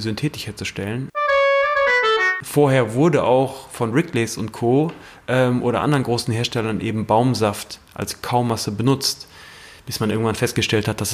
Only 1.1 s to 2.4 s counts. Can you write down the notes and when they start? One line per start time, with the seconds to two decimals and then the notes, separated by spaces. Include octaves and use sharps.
1.16 D5
1.28 C#5
1.63 D5
1.76 C#5
1.87 B4
2.03 A4
2.18 F#4